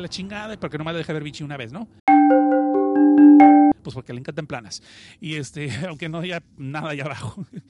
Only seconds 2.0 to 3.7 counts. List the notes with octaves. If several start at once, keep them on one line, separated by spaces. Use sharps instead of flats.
D4 G5
C5
C5
G4
D4
D4
D5 G5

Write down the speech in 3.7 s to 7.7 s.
Pues porque le encantan planas. Y este, aunque no haya nada allá abajo,